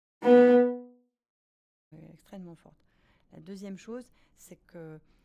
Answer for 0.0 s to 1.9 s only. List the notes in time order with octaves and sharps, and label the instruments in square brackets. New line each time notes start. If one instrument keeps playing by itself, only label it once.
[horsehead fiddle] B3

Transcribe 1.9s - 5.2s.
extrêmement fortes. La deuxième chose, c'est que